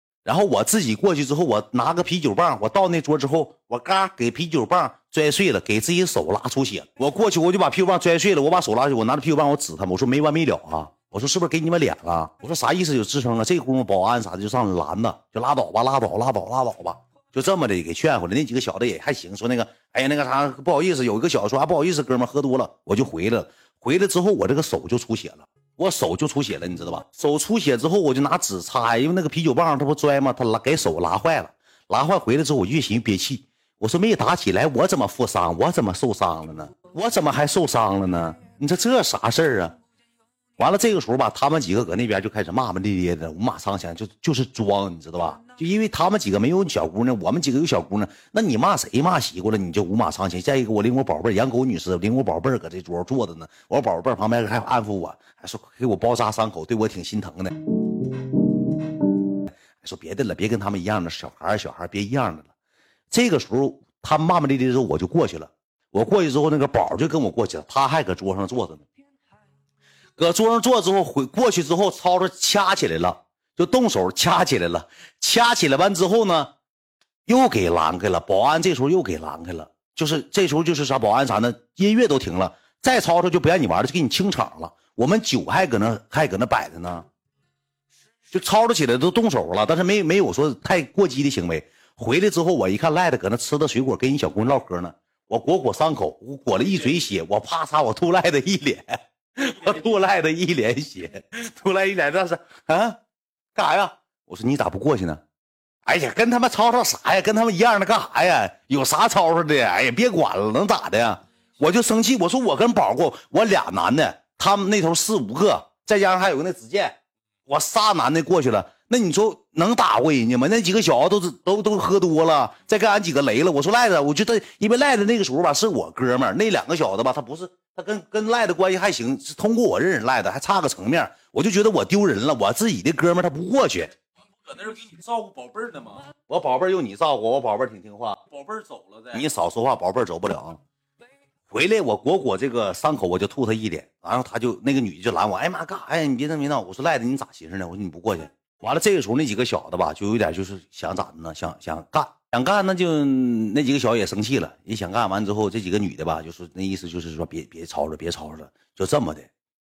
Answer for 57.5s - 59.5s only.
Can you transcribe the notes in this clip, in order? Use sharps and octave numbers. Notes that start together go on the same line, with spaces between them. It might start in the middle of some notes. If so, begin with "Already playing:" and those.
Already playing: D#3
F#3 A3 D#4
C3
D#3 G3 A#3 D4
D#3
G3 D4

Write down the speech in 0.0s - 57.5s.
然后我自己过去之后，我拿个啤酒棒，我到那桌之后，我嘎给啤酒棒摔碎了，给自己手拉出血。我过去我就把啤酒棒摔碎了，我把手拉去，我拿着啤酒棒我指他们，我说没完没了啊！我说是不是给你们脸了？我说啥意思？有吱声了。这功夫保安啥的就上来拦着，就拉倒吧，拉倒，拉倒，拉倒吧，就这么的给劝回来。那几个小子也还行，说那个哎呀那个啥不好意思，有一个小子说啊不好意思，哥们喝多了，我就回来了。回来之后我这个手就出血了。我手就出血了，你知道吧？手出血之后，我就拿纸擦，因为那个啤酒棒它不拽吗？它拉给手拉坏了，拉坏回来之后，我越寻越憋气。我说没打起来，我怎么负伤？我怎么受伤了呢？我怎么还受伤了呢？你说这啥事儿啊？完了，这个时候吧，他们几个搁那边就开始骂骂咧咧的，五马长枪，就就是装，你知道吧？就因为他们几个没有小姑娘，我们几个有小姑娘，那你骂谁骂习惯了，你就五马长枪。再一个，我领我宝贝儿养狗女士，领我宝贝儿搁这桌坐着呢，我宝贝儿旁边还安抚我，还说给我包扎伤口，对我挺心疼的。